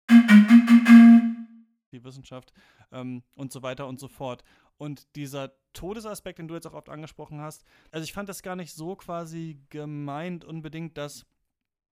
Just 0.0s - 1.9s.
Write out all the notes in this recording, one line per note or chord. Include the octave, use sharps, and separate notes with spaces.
A#3
G#3
A#3
A#3
A#3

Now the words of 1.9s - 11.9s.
die Wissenschaft ähm, und so weiter und so fort. Und dieser Todesaspekt, den du jetzt auch oft angesprochen hast, also ich fand das gar nicht so quasi gemeint unbedingt, dass